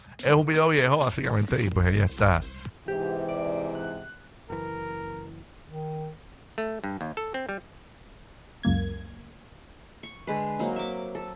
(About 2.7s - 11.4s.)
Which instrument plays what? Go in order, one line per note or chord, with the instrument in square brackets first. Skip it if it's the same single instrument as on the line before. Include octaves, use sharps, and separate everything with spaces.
[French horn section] G#2 C3 E3 [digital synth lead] G4
[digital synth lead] D5
F#6
[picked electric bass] F#1 E3 [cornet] A#4
[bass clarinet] D#3
[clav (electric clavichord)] A3
G2
D#2
A4
C4
G3
[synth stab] C#2 F#2 A#3 G#6
[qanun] C#6
D3 G#3 B4
F#3 A#3 C4 D#4
E5 D6
A4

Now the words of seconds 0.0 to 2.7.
es un video viejo, básicamente. Y pues ella está